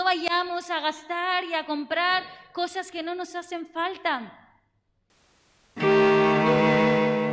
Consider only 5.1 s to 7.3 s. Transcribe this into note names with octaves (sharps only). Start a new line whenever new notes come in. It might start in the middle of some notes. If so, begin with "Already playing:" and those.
D#3 A3 G4
B4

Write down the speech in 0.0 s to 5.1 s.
vayamos a gastar y a comprar cosas que no nos hacen falta.